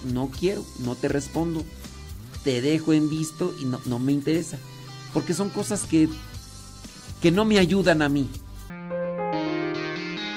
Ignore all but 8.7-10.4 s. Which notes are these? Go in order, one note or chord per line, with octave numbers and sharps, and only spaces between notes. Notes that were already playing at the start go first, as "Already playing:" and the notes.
Already playing: F3
C5
C5
G#4
D#3 D#4
F4
G4
D#3
F3
G#3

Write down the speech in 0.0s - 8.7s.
No quiero. No te respondo. Te dejo en visto y no, no me interesa. Porque son cosas que, que no me ayudan a mí.